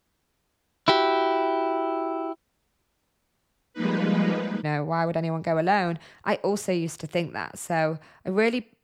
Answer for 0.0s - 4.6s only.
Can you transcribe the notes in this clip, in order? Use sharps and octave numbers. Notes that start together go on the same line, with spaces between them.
E4 F#4 G4
F3 G3 G#3 A#3 D#4 B4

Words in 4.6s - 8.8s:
know, why would anyone go alone? I also used to think that. So I really